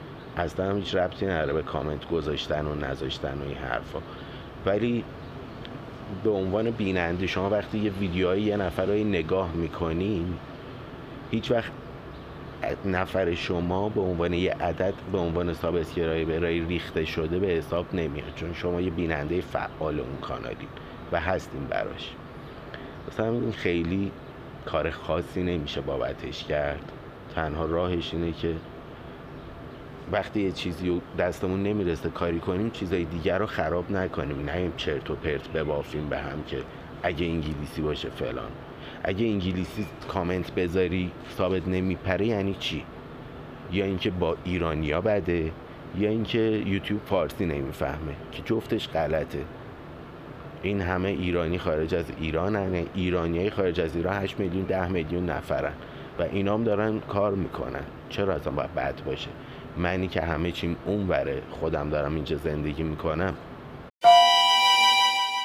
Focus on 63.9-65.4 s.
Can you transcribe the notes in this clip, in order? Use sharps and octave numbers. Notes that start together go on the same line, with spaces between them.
F5 G5 B5